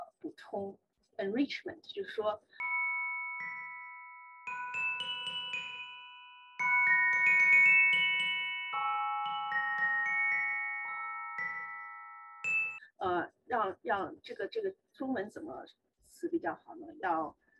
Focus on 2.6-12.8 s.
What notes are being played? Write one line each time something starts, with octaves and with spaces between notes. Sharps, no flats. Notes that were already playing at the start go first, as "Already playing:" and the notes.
Already playing: B5 E6 C#7
B6
B5 F#6 D#7
E7
F#7
F#7
D#7
B5 F#6 C#7
A#6
C#7
D#7
C#7
D#7
E7
F#7
F#7
G#5 C#6 E6
F#7
A#6
A#6
C#7
B6
A#5 E6
B6
E7